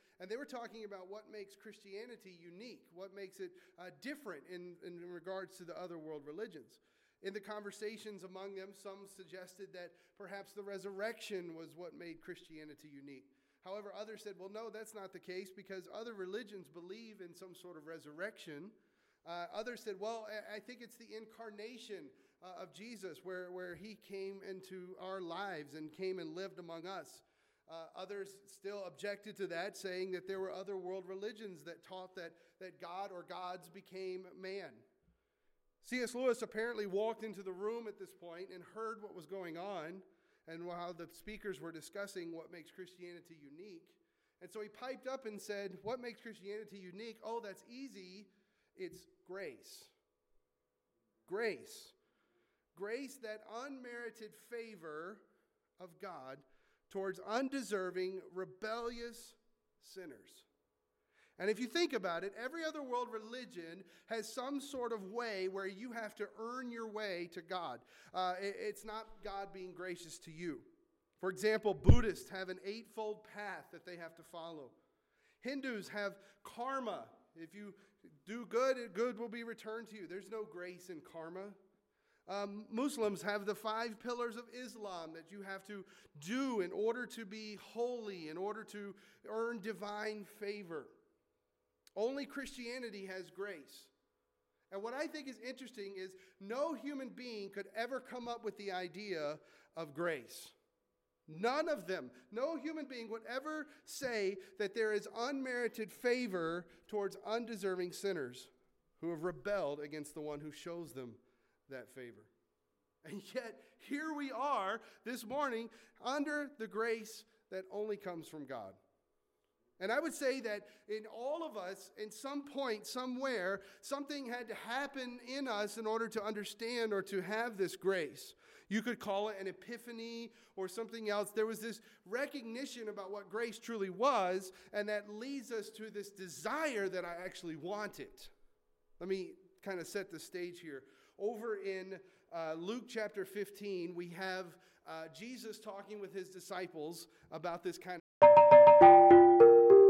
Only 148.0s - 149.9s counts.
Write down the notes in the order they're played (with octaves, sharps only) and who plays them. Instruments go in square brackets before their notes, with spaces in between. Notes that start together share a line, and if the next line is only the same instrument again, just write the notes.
[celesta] D5 A#5
A#5
D5 A#5
A#5
F4 G5
F4
A#4
G4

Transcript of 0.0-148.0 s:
And they were talking about what makes Christianity unique, what makes it uh, different in, in regards to the other world religions. In the conversations among them, some suggested that perhaps the resurrection was what made Christianity unique. However, others said, well, no, that's not the case because other religions believe in some sort of resurrection. Uh, others said, well, I think it's the incarnation uh, of Jesus where, where he came into our lives and came and lived among us. Uh, others still objected to that, saying that there were other world religions that taught that, that God or gods became man. C.S. Lewis apparently walked into the room at this point and heard what was going on and how the speakers were discussing what makes Christianity unique. And so he piped up and said, What makes Christianity unique? Oh, that's easy. It's grace. Grace. Grace, that unmerited favor of God towards undeserving, rebellious sinners. And if you think about it, every other world religion has some sort of way where you have to earn your way to God. Uh, it, it's not God being gracious to you. For example, Buddhists have an eightfold path that they have to follow. Hindus have karma. If you do good, good will be returned to you. There's no grace in karma. Um, Muslims have the five pillars of Islam that you have to do in order to be holy, in order to earn divine favor. Only Christianity has grace. And what I think is interesting is no human being could ever come up with the idea of grace. None of them, no human being would ever say that there is unmerited favor towards undeserving sinners who have rebelled against the one who shows them that favor. And yet, here we are this morning under the grace that only comes from God. And I would say that in all of us, in some point, somewhere, something had to happen in us in order to understand or to have this grace. You could call it an epiphany or something else. There was this recognition about what grace truly was, and that leads us to this desire that I actually want it. Let me kind of set the stage here. Over in uh, Luke chapter 15, we have uh, Jesus talking with his disciples about this kind